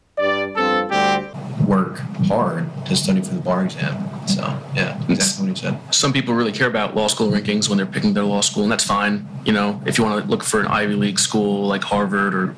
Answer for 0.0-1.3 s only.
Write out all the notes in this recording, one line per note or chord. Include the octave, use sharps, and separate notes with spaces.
G2 G3 D4 D5
G2 F3 C4 A4
D2 D3 G3 C4 G4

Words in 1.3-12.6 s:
work hard to study for the bar exam. So yeah, exactly what you said. Some people really care about law school rankings when they're picking their law school, and that's fine. You know, if you want to look for an Ivy League school like Harvard or,